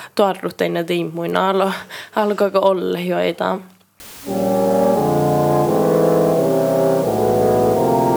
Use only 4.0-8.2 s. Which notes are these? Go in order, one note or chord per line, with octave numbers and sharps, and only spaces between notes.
A#1 A#2 G3 A#3 C#4
F2 D3 F3 G#3
G#2 E3 A3 C4
C3 E3 G3 A#3 C#4
B1 A2 E3 G#3 B3
D2 C3 F3 A#3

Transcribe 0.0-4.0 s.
tuorrut ennen tiimmuin alo, alkaa olla joita.